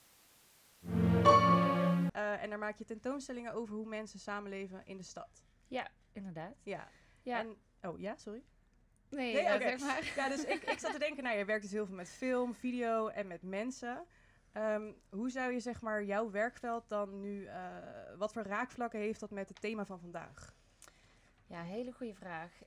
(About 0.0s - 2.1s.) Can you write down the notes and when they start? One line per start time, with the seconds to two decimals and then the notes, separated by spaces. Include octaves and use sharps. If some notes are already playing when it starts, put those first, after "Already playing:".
0.81 F2 A2 A#3
1.25 F3 C#4 D5 C#6